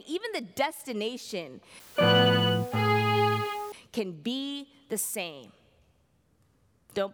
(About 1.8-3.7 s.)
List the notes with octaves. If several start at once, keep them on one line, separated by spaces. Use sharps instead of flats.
A2 F3 B3 D5 F#6
A2 G#4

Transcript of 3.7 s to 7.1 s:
can be the same. Don't